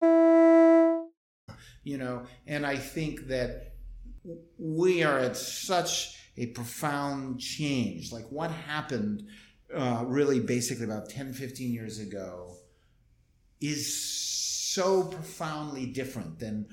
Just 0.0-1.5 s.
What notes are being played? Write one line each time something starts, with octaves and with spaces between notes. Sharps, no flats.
E4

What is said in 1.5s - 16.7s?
time you know and i think that we are at such a profound change. Like what happened uh, really basically about 10, 15 years ago is so profoundly different than